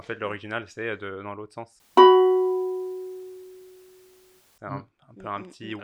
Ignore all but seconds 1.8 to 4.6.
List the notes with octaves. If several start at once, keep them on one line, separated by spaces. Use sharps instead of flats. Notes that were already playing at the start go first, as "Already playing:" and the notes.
F#4 B5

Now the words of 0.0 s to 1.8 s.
En fait, l'original, c'est de, dans l'autre sens.